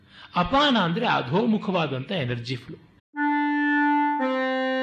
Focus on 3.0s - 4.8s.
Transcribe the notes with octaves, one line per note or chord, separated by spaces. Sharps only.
D4
C4